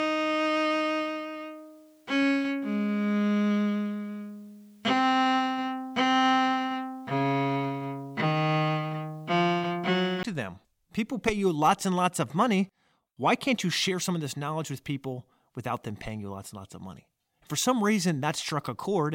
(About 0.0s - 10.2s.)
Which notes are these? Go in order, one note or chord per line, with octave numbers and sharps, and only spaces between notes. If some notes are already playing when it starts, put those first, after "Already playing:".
Already playing: D#4
C#4
G#3
C4
C4
C#3
D#3
F3
F#3